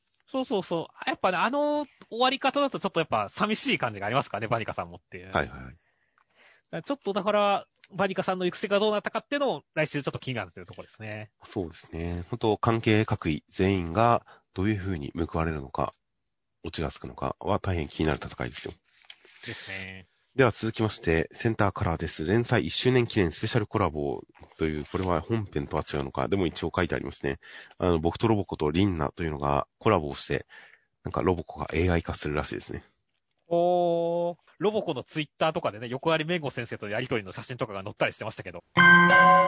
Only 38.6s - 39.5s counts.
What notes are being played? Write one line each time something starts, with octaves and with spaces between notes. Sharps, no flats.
F3 C6 G6
C#5 F#5 C6